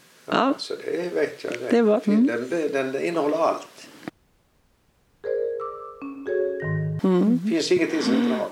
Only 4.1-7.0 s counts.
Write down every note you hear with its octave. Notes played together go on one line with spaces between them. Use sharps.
G#4 A#4 C5 D5
D6 E6
C#4
F#4 G#4 A4 C#5
G#2 D#3 A#6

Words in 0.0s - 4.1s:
Ja. Så det vet jag. Det. Det var- mm. Den, den innehåller allt.